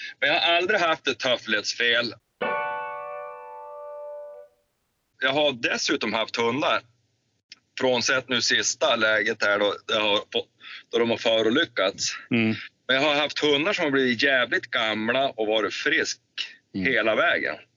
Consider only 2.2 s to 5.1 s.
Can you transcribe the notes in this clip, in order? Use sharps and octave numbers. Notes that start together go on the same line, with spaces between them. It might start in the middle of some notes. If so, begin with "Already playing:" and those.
B4 D5 F#5 A5 C#6